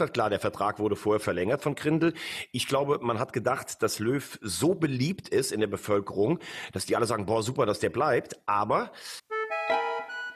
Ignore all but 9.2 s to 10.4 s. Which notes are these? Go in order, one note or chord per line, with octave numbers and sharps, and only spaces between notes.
A4
E5 G#5
A#4 E5 G5 G#5 B5
F#6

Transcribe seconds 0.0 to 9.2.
hat. Klar, der Vertrag wurde vorher verlängert von Grindel. Ich glaube, man hat gedacht, dass Löw so beliebt ist in der Bevölkerung, dass die alle sagen, boah, super, dass der bleibt. Aber